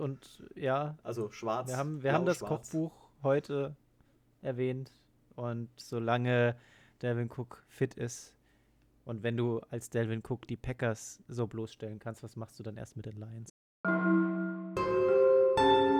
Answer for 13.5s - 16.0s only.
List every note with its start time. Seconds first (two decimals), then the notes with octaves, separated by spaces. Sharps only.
13.85 F#3 E4
14.77 F#4 C5 C6
15.09 G4
15.57 C#4 G4 G#4 A5